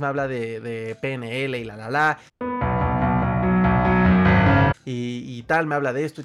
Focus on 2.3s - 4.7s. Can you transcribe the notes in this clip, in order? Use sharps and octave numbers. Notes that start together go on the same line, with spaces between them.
B3
B1
B1
B1
B1
F#3
B1
F#3
F#2
G#1
C#3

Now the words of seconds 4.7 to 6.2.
y, tal me habla de esto y